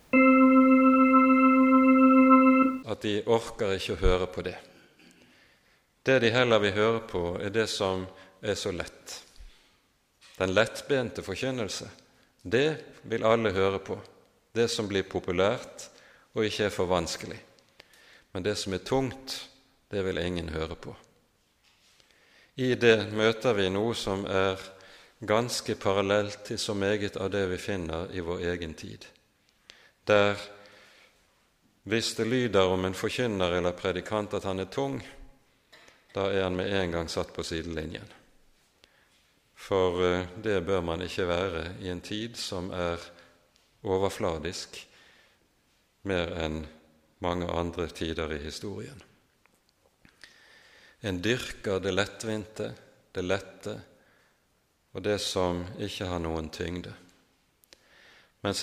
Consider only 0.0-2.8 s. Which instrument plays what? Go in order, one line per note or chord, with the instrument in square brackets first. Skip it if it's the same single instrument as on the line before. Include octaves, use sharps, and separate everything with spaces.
[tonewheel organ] C4 C6 E6